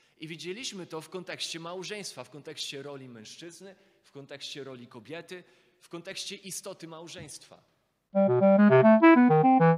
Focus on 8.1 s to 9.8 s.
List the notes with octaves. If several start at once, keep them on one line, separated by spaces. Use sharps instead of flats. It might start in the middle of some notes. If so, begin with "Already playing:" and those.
G3
B2
G3
G#3
C3
A3
E4
B3
D#3
C4
E3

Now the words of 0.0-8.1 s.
I widzieliśmy to w kontekście małżeństwa, w kontekście roli mężczyzny, w kontekście roli kobiety, w kontekście istoty małżeństwa.